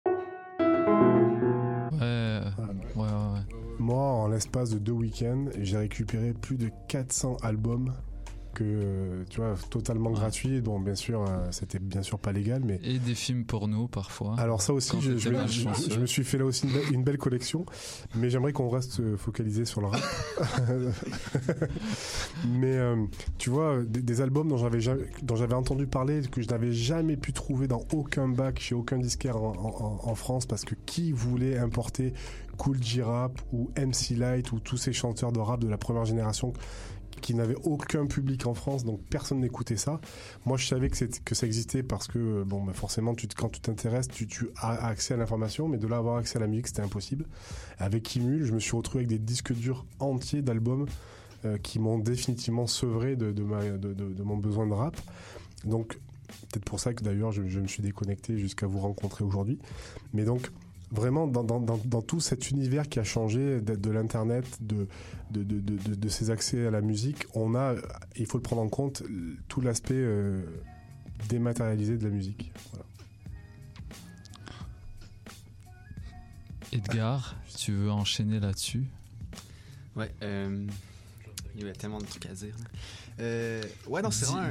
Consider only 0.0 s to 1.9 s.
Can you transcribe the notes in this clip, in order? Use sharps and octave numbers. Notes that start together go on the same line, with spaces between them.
F#4
E4
E4
G#3
B2
A#2
B2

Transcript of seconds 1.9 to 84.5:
Ouais, ouais, ouais, ouais. Moi, en l'espace de deux week-ends, j'ai récupéré plus de 400 albums que, euh, tu vois, totalement gratuits. Bon, bien sûr, euh, c'était bien sûr pas légal, mais Et des films porno parfois. alors ça aussi, je, me- je- malchanceux. je me suis fait là aussi une belle, une belle collection, mais j'aimerais qu'on reste euh, focalisé sur le rap. mais euh, tu vois, des, des albums dont j'avais jamais- dont j'avais entendu parler, que je n'avais jamais pu trouver dans aucun bac chez aucun disquaire en, en- en France, parce que qui voulait importer Cool J-Rap ou MC Light ou tous ces chanteurs de rap de la première génération qui n'avaient aucun public en France, donc personne n'écoutait ça. Moi, je savais que, que ça existait parce que, bon, bah, forcément, quand tu t'intéresses, tu, as accès à l'information, mais de là avoir accès à la musique, c'était impossible. Avec Kimul, je me suis retrouvé avec des disques durs entiers d'albums euh, qui m'ont définitivement sevré de, mon besoin de rap. Donc, peut-être pour ça que d'ailleurs, je me suis déconnecté jusqu'à vous rencontrer aujourd'hui. Mais donc, vraiment dans, dans, dans, dans tout cet univers qui a changé de, de l'internet, de, de, de, de, de- de ces accès à la musique, on a, il faut le prendre en compte, tout l'aspect euh, dématérialisé de la musique. Voilà. Edgar, tu veux enchaîner là-dessus? Ouais, euh, il y a tellement de trucs à dire. Euh, ouais, non, c'est Dis- vraiment.